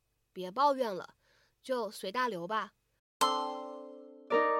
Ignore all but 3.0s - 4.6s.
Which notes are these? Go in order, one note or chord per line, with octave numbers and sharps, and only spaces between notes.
C4 D4 A4 C6
D#4 A#4 D5